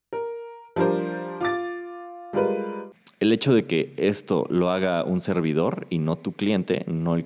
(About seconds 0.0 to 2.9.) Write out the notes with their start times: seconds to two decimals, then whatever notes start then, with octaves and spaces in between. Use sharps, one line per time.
0.13 A#4
0.76 F3 G3 D4 A#4 C5
1.41 F4 D6 A6
2.33 G3 G#3 F4 A#4 B4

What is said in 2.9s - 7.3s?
el hecho de que esto lo haga un servidor y no tu cliente, no el